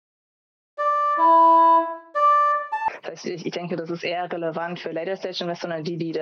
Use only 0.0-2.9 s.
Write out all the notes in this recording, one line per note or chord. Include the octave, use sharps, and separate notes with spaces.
D5
E4
D5
A5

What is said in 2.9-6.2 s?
Das heißt, ich, ich denke, das ist eher relevant für Later Stage Investoren, die, die